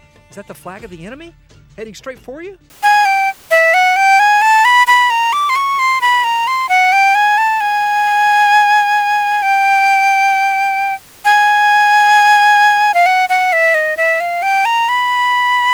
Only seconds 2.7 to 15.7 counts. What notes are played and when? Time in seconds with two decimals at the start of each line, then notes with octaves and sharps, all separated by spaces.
2.83 G#5
3.05 G5
3.51 E5
3.74 F#5
3.96 G5
4.20 G#5
4.42 A5
4.65 B5
4.87 B5
5.10 A#5
5.33 D6
5.49 C6
5.56 C#6
5.79 C6
6.01 B5
6.24 A#5
6.47 C6
6.69 F#5
6.92 G5
7.15 G#5
7.38 A5
7.61 G#5
9.42 G5
11.25 G#5
12.94 F5
13.06 F#5
13.29 F#5
13.53 E5
13.74 D#5
13.97 E5
14.20 F5
14.42 G5
14.65 A#5
14.89 B5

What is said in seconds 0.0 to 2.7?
Is that the flag of the enemy? Heading straight for you?